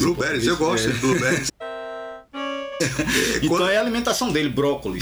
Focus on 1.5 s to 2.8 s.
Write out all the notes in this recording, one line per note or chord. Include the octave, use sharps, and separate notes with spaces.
C4 A#4 E5
C#4 C#5 D5